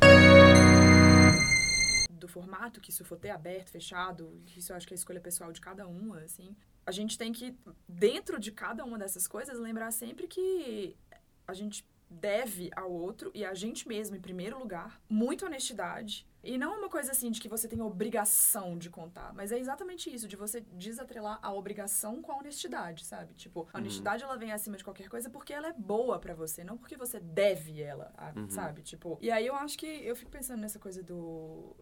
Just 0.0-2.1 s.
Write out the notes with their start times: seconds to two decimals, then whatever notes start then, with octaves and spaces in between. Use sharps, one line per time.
0.02 F#2 B2 D#3 C#5
0.55 C7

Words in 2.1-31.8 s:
do formato que isso for ter, aberto, fechado, isso eu acho que é a escolha pessoal de cada um, assim, a gente tem que, dentro de cada uma dessas coisas, lembrar sempre que a gente deve ao outro e a gente mesmo, em primeiro lugar, muita honestidade, e não é uma coisa assim de que você tem obrigação de contar, mas é exatamente isso, de você desatrelar a obrigação com a honestidade, sabe? Tipo, a uhum. honestidade uhum. ela vem acima de qualquer coisa porque ela é boa para você, não porque você deve ela, uhum. sabe? Tipo, e aí eu acho que eu fico pensando nessa coisa do.